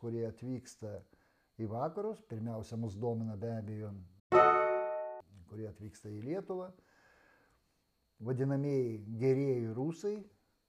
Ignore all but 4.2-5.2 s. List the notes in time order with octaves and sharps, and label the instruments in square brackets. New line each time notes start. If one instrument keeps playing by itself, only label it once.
[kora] F#4 A4 D#5 F#5